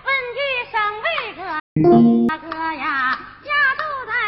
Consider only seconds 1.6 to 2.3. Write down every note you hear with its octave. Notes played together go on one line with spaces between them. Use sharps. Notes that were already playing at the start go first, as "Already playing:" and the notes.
D#3
F4
A#3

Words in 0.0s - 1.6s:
问句上位哥